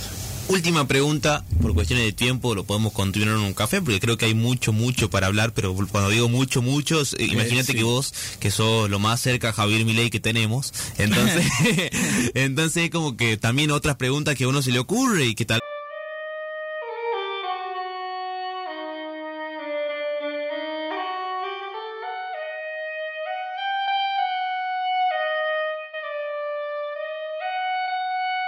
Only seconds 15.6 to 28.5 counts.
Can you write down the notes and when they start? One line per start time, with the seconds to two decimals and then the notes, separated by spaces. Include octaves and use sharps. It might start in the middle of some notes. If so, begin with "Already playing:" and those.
Already playing: D5
15.90 D#5
16.82 A#4
16.89 A4
16.97 A#4
17.13 G4
17.43 F#4
17.75 F#4
18.66 D#4
19.59 D4
19.89 D4
20.20 D4
20.50 D#4
20.91 G4
20.96 F#4
21.43 G4
21.62 G4
21.74 A4
22.03 F#5
22.34 D#5
23.26 F#5
23.58 G5
23.87 G5
24.18 F#5
25.11 D#5
25.93 D#5
26.03 D5
26.96 D#5
27.41 F#5
27.88 F#5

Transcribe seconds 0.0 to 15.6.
Última pregunta, por cuestiones de tiempo lo podemos continuar en un café, porque creo que hay mucho, mucho para hablar, pero cuando digo mucho, muchos, eh, imagínate que vos, que sos lo más cerca a Javier Milei que tenemos, entonces, entonces como que también otras preguntas que a uno se le ocurre y que tal